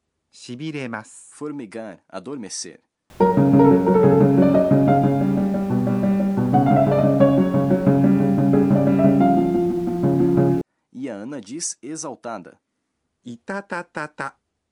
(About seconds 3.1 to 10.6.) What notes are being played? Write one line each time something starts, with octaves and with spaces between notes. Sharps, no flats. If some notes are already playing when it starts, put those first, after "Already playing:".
F#3 A#4
C#3
C#3
A#4
A4
F#3
F#3 A#4
A4
C#3 G#4
A4
C#3
F#3 D5
F#3 D#5
C#3
C#3 F5
C#3
G3
G3
G3
B2
G3
G3
G3
B2
C#3 F#5
C#3 F5
E5
C#3 D5
D#5
C#3
C#3 C#5
F#3
C#3
F#3
C#3
G3
C#3
C#3
G3 G#4
C#3 D5
G3
E5
C#3
F3 F5
F3
F3
F3
F3
C#3
F3
C#3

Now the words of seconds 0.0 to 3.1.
shibiremasu. Formigar, adormecer.